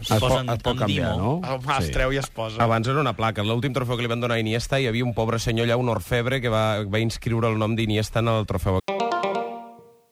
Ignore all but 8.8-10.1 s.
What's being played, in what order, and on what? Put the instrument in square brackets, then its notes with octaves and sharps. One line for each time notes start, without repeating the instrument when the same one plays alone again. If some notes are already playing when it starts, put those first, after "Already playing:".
[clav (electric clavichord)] G3
A#3
F4
G3
A#3